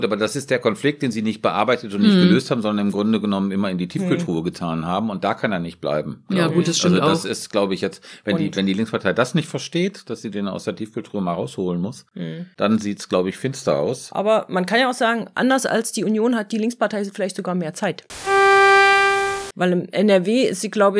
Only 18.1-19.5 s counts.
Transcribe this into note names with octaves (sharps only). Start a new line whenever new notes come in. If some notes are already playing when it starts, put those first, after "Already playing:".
G4